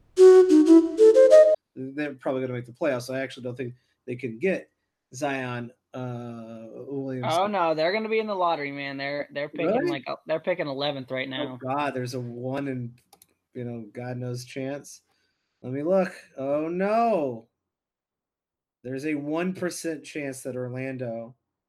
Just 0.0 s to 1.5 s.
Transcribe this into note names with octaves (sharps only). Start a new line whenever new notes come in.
F#4
D#4
E4
A4
C5
D#5